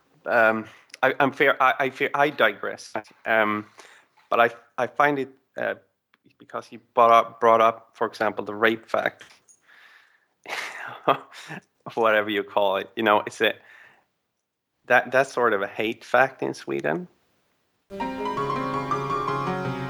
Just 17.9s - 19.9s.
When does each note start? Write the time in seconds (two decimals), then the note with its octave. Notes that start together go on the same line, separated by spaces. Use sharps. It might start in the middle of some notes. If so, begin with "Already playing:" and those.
Already playing: G3
18.00 C4 A#5
18.18 G#3
18.25 B5
18.37 C#3 C#6
18.50 C6
18.56 C4
18.74 C#3 C#6
18.91 C#3 D6
19.10 C#3 C#6
19.28 C#3 C6
19.47 F#3
19.65 C3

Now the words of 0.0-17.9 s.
um, I, am fair. I, I fear I digress. Um, but I I find it uh, because you brought up brought up, for example, the rape fact, whatever you call it. You know, it's a that that's sort of a hate fact in Sweden.